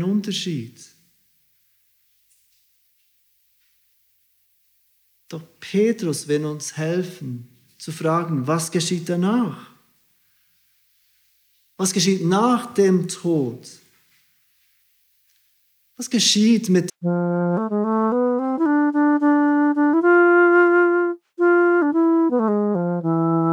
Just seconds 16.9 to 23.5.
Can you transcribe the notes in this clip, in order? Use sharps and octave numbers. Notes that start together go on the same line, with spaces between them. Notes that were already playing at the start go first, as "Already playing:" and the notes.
F3
A3
G#3
A3
B3
C4
E4
D4
D4
D4
D4
E4
F4
F4
D4
E4
B3
A3
G#3
F3
E3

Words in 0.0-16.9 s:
Unterschied. Doch Petrus will uns helfen zu fragen, was geschieht danach? Was geschieht nach dem Tod? Was geschieht mit